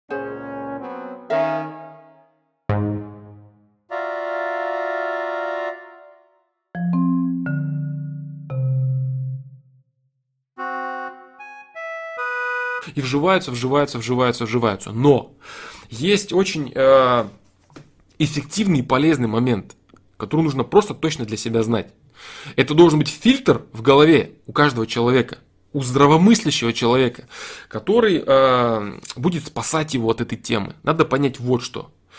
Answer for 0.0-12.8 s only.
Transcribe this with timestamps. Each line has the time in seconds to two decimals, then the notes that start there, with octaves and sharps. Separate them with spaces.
0.10 C#2 A#2 C#4 G#4 C5 F#5
0.79 F#3 B3 C4
1.30 D#3 C#4 A#4 E5 F5
2.69 G#2
3.91 F4 F#4 D5 E5 F5 A#5
6.75 F3
6.93 C4
7.46 D3
8.50 C3
10.58 C4 F#4
11.39 G#5
11.75 E5
12.18 B4 D#6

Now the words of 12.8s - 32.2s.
И вживаются, вживаются, вживаются, вживаются. Но есть очень э, эффективный и полезный момент, который нужно просто точно для себя знать. Это должен быть фильтр в голове у каждого человека у здравомыслящего человека, который э, будет спасать его от этой темы. Надо понять вот что